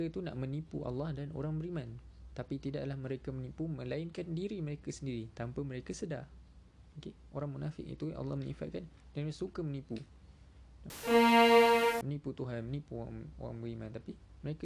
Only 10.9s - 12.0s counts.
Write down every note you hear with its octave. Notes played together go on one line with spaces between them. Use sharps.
A#3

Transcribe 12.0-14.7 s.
menipu Tuhan menipu orang, orang beriman. Tapi mereka